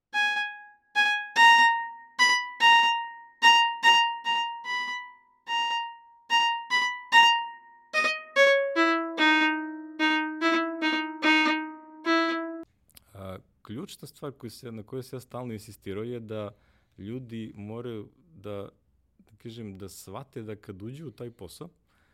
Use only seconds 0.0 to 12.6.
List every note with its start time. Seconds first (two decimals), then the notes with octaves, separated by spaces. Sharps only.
0.13 G#5
0.96 G#5
1.36 A#5
2.19 B5
2.61 A#5
3.42 A#5
3.83 A#5
4.25 A#5
4.65 B5
5.48 A#5
6.30 A#5
6.71 B5
7.12 A#5
7.94 D#5
8.36 C#5
8.76 E4
9.18 D#4
10.00 D#4
10.41 E4
10.82 D#4
11.22 D#4
12.05 E4